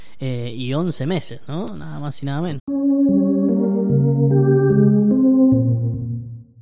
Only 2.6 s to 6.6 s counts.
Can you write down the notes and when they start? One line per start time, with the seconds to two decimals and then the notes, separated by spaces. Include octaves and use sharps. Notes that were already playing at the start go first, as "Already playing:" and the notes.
2.68 C#4
3.09 G3
3.49 A#3
3.90 C#3
4.31 G4
4.70 G#3
5.11 C4
5.52 A#2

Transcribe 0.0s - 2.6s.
eh, y 11 meses, ¿no? Nada más y nada menos.